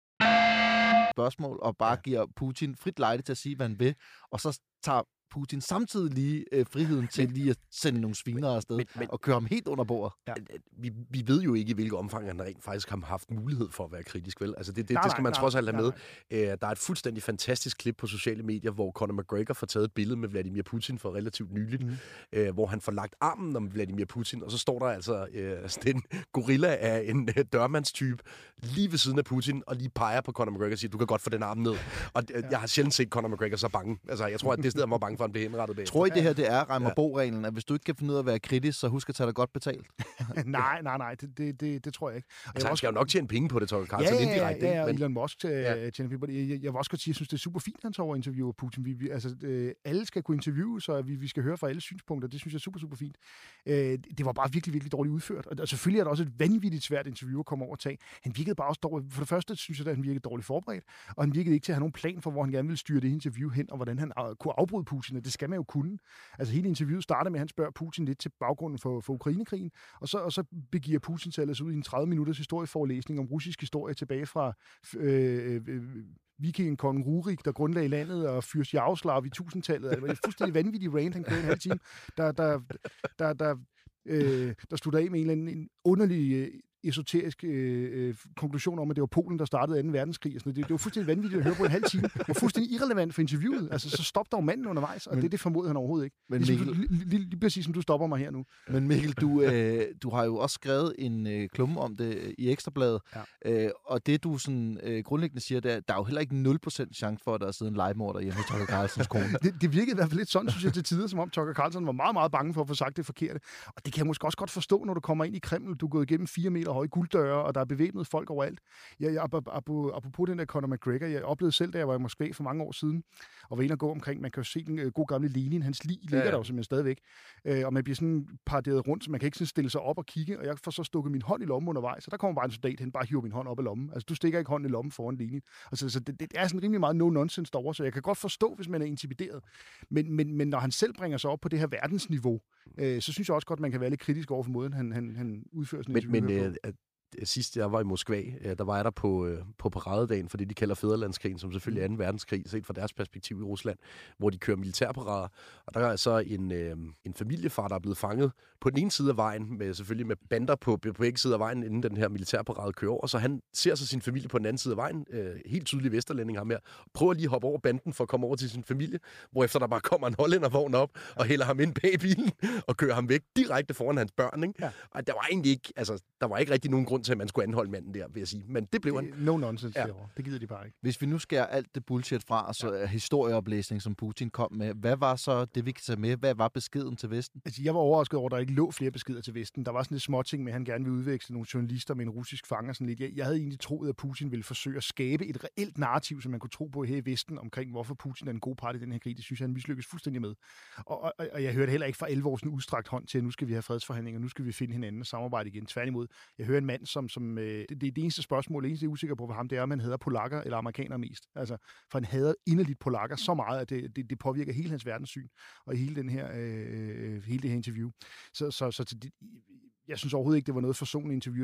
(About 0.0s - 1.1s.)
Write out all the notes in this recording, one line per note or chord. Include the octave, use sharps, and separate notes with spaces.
A3 F5